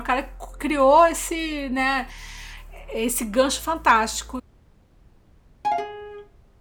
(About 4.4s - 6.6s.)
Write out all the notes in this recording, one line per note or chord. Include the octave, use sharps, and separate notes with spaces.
G#5
F5
G#4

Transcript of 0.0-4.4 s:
O cara criou esse, né, esse gancho fantástico.